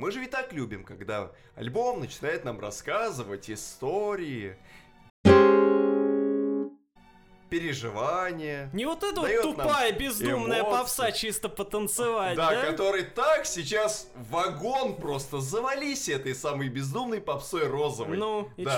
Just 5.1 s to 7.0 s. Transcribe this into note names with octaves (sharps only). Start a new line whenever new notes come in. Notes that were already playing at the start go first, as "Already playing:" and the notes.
G#3 C#4 G4 G#4 C5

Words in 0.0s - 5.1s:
Мы же ведь так любим, когда альбом начинает нам рассказывать истории,